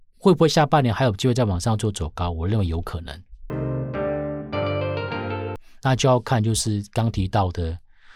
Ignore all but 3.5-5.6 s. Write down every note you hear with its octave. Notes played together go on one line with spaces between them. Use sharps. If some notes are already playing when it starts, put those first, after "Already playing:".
Already playing: C2 C3 D#3 A3 C5
D2 D3 G3
G2 D3 F3 D5
D5
C5
A#4
G2 F3 A#3 A#4
A4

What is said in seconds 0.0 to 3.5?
会不会下半年还有机会再往上做走高？我认为有可能，